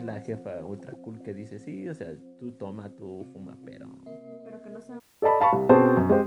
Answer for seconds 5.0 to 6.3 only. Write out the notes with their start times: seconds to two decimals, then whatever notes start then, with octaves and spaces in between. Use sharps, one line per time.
5.22 A4 D5 D#5 A5 B5
5.40 F5 A5 B5 C#6
5.53 C2
5.69 B2 C4 C#4 G#4 C5 A5
5.97 F#2
6.09 G#3 C4 G4 C5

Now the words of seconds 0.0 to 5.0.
la jefa ultra cool que dice, sí, o sea, tú toma, tú fuma, pero... Pero que no sea